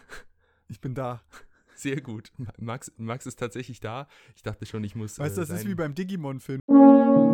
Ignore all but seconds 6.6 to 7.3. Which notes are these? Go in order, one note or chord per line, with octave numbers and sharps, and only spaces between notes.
A#3 C#4
D#3